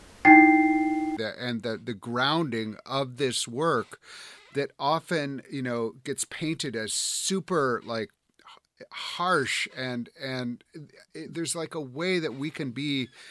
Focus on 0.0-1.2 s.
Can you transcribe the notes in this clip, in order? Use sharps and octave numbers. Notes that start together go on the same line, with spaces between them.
D#4 E4 G5 A6 C7